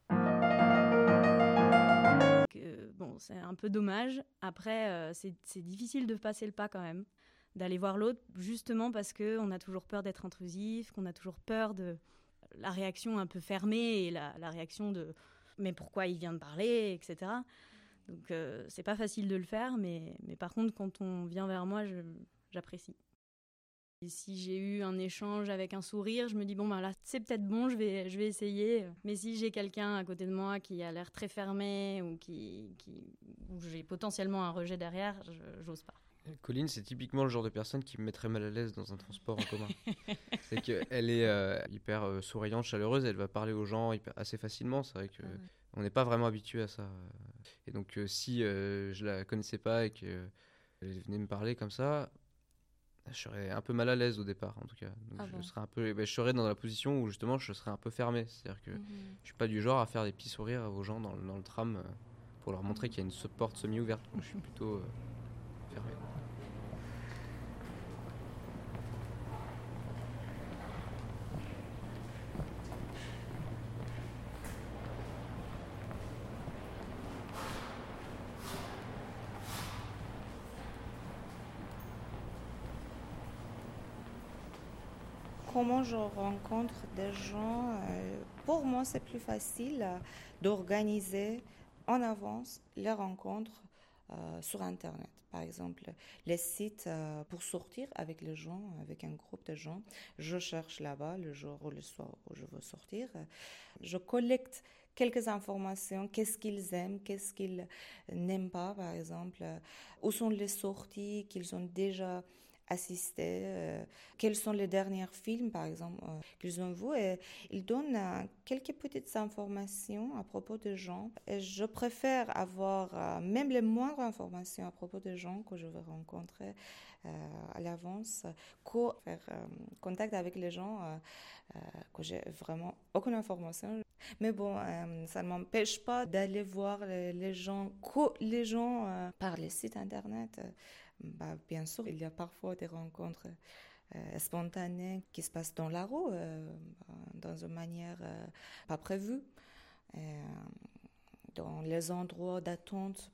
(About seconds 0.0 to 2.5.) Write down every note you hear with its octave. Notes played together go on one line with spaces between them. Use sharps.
G#2 F3 A#3
D#5
F5
D#5
G#2 F3 A#3 F5
F5
D#5
A#4
G#2 F3 A#3 D#5
D#5
F5
G#2 F3 A#3 G#5
F5
F5
G#2 D#3 C#4 F5
C#5